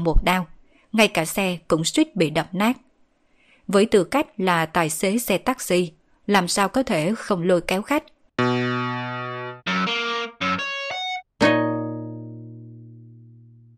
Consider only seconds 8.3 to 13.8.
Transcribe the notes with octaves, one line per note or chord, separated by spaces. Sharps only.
B2
F#2
A#3
F#2
C#5
F#5
A#2 D#4 C#5 D#5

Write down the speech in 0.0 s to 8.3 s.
một đao. Ngay cả xe cũng suýt bị đập nát. Với tư cách là tài xế xe taxi, làm sao có thể không lôi kéo khách,